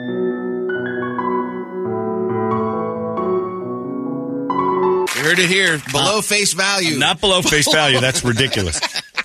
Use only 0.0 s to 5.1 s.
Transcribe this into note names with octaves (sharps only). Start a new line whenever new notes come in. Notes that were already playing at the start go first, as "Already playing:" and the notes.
Already playing: B2 A6
F#3
F#3
F#3
F#6
B2
G#6
B2
C#6
F#3 B5
F#3
F#3
A2
F#3
A2
A2 C#6
E3
A2
F#3 C#6
F#3
B2
C#3
E3
C#3
F#3 B5
C#6
F#3 B5
A5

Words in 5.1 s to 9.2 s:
You heard it here. Below uh, face value. Not below face value. That's ridiculous.